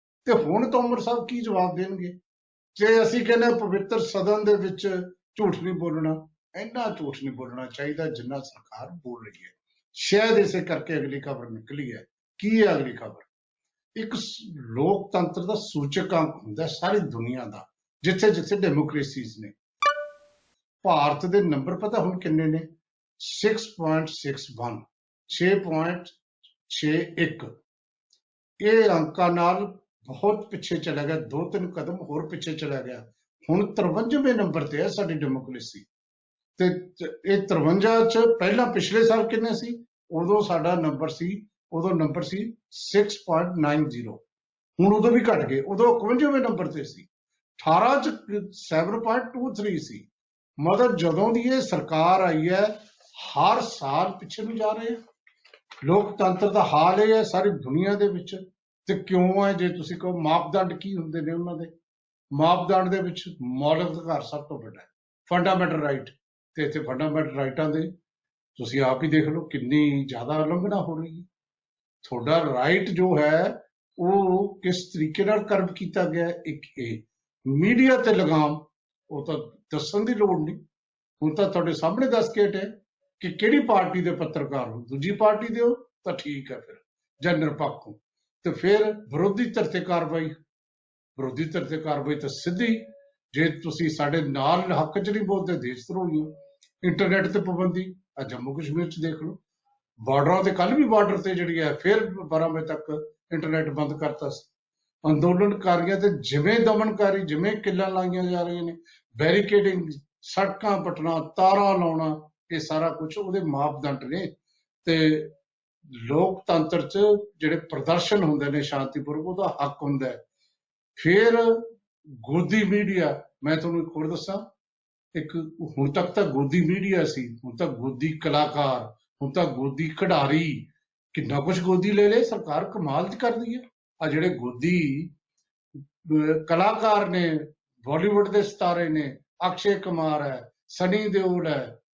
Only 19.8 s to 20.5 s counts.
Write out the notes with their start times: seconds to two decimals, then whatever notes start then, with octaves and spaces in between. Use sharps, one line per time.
19.82 D6
19.86 D5
19.89 F#6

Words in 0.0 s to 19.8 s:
ਤੇ ਹੁਣ ਤੋਮਰ ਸਾਹਿਬ ਕੀ ਜਵਾਬ ਦੇਣਗੇ? ਜੇ ਅਸੀਂ ਕਹਿੰਦੇ ਹਾਂ ਪਵਿੱਤਰ ਸਦਨ ਦੇ ਵਿੱਚ ਝੂਠ ਨਹੀਂ ਬੋਲਣਾ, ਇੰਨਾ ਝੂਠ ਨਹੀਂ ਬੋਲਣਾ ਚਾਹੀਦਾ ਜਿੰਨਾ ਸਰਕਾਰ ਬੋਲ ਰਹੀ ਹੈ। ਸ਼ਾਇਦ ਇਸੇ ਕਰਕੇ ਅਗਲੀ ਖਬਰ ਨਿਕਲੀ ਹੈ। ਕੀ ਹੈ ਅਗਲੀ ਖਬਰ? ਇੱਕ ਸ- ਲੋਕਤੰਤਰ ਦਾ ਸੂਚਕ ਅੰਕ ਹੁੰਦਾ ਹੈ ਸਾਰੀ ਦੁਨੀਆ ਦਾ, ਜਿੱਥੇ ਜਿੱਥੇ ਡੈਮੋਕ੍ਰੇਸੀਜ਼ ਨੇ।